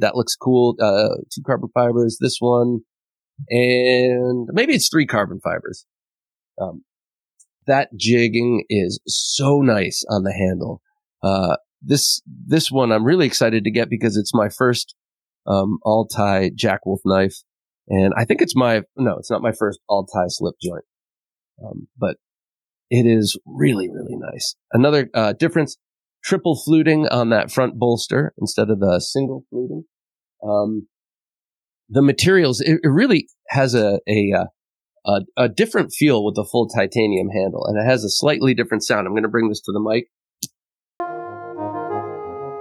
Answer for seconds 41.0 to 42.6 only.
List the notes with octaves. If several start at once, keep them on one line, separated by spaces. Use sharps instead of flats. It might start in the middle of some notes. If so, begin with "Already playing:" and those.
Already playing: F4
D#3
G#2
D#3
G#2 D#4
D#3 F4
G#2 G#4
D#3
F2
C#3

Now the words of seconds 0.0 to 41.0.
That looks cool. Uh, two carbon fibers. This one, and maybe it's three carbon fibers. Um, that jigging is so nice on the handle. Uh, this this one I'm really excited to get because it's my first um, all tie Jack Wolf knife. And I think it's my, no, it's not my first all tie slip joint. Um, but it is really, really nice. Another, uh, difference, triple fluting on that front bolster instead of the single fluting. Um, the materials, it, it really has a, a, uh, a, a different feel with the full titanium handle and it has a slightly different sound. I'm going to bring this to the mic.